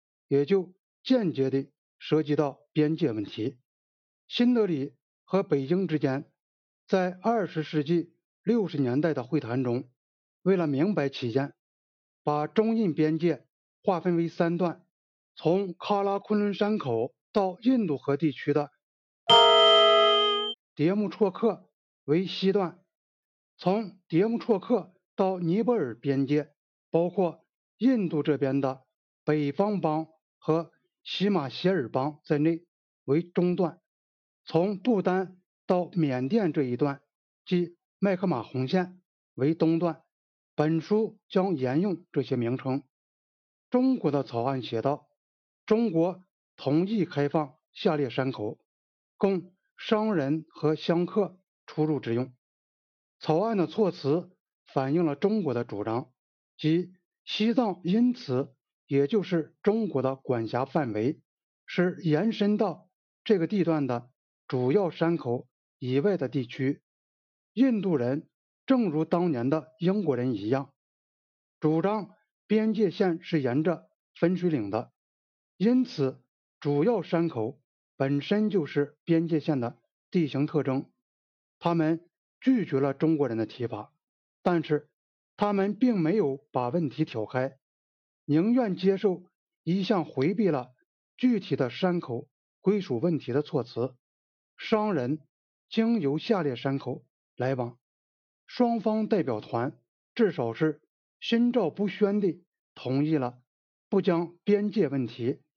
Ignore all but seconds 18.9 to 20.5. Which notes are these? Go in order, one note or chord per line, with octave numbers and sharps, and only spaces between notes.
A#3 G#4 E5 G7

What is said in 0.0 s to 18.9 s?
也就间接地涉及到边界问题。新德里和北京之间，在二十世纪六十年代的会谈中，为了明白起见，把中印边界划分为三段：从喀拉昆仑山口到印度河地区的